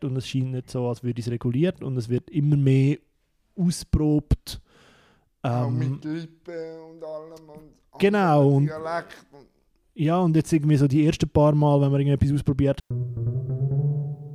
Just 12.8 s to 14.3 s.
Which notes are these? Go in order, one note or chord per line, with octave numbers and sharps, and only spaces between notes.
B2
A#2
B2
C3
C3
C#3
C#3
D3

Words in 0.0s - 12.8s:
und es scheint nicht so, als würde es reguliert und es wird immer mehr ausprobt. auch Ähm, mit Lippen und allem und Genau, und- Dialekt und ja, und jetzt irgendwie so die ersten paar Mal, wenn man irgendetwas ausprobiert